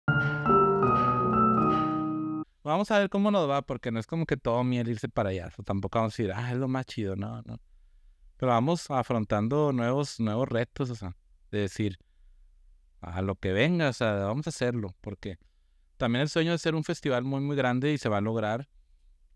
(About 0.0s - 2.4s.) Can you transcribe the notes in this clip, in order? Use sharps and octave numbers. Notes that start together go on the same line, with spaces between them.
D3 F6
G3 A#3 E6
B2 D#6
D#6
F#3 A3
E6
D#3 D#6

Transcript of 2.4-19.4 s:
Vamos a ver cómo nos va, porque no es como que todo miel irse para allá. O tampoco vamos a decir, ah, es lo más chido, no, no. Pero vamos afrontando nuevos, nuevos retos, o sea, de decir, a lo que venga, o sea, vamos a hacerlo, porque también el sueño de ser un festival muy, muy grande y se va a lograr